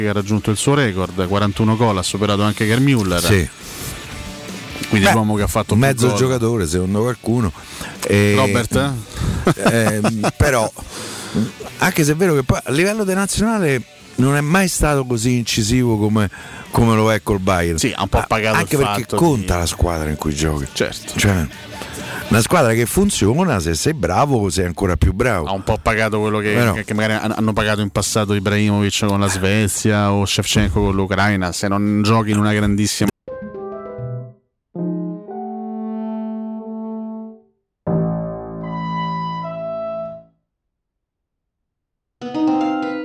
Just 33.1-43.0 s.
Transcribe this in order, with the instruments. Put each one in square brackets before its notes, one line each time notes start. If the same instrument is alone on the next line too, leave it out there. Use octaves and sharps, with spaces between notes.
[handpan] C5
G#3
G4
E5
B4
B2
[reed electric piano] F3 D#4 [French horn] G#3
[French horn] A3 [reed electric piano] G4 F#5
[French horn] A3
[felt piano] A1
[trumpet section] B5
E5
[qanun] B3
D#4
C4
F5
B4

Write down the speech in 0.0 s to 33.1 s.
che ha raggiunto il suo record, 41 gol, ha superato anche Gerd Müller. Sì. Quindi Beh, l'uomo che ha fatto più mezzo gol. giocatore secondo qualcuno. E- Robert? Ehm, però, anche se è vero che poi a livello del nazionale non è mai stato così incisivo come, come lo è col Bayern. Sì, ha un po' pagato Anche il perché conta di- la squadra in cui giochi. Certo. Cioè, una squadra che funziona, se sei bravo, sei ancora più bravo. Ha un po' pagato quello che, Però- che- magari han- hanno pagato in passato Ibrahimovic con la Svezia o Shevchenko con l'Ucraina, se non giochi in una grandissima